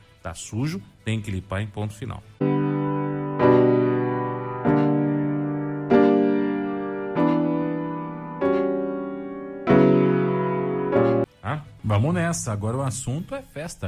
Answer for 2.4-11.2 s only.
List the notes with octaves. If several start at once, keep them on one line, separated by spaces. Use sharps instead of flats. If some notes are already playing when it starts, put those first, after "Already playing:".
Already playing: D3 G3 B3
B2 G3 B3 D4 F#4
D3 G3 A#3 D4
G3 A#3 D4
E3 B3 D4
G3 C#4 F#4
C#3 F#3 B3 E4
A#2 G3 C#4